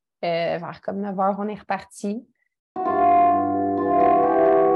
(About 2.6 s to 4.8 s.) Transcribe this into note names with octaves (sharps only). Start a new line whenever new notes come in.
F#4
G2 F4
G2
E3 F4
F#4
E3 G4
F#4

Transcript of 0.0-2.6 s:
euh, vers comme 9 h, on est reparti.